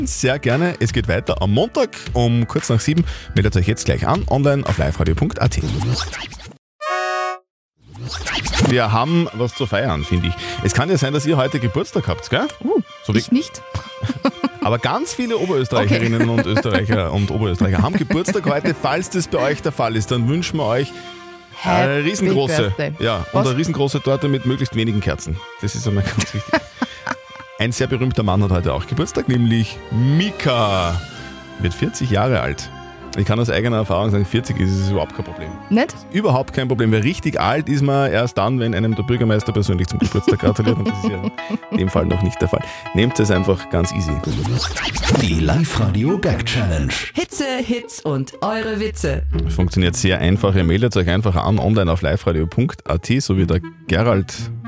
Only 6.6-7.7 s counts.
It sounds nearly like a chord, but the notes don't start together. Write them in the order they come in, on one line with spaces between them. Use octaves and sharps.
D#5 C#5 F#4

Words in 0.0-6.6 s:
Sehr gerne. Es geht weiter am Montag um kurz nach sieben. Meldet euch jetzt gleich an, online auf liveradio.at.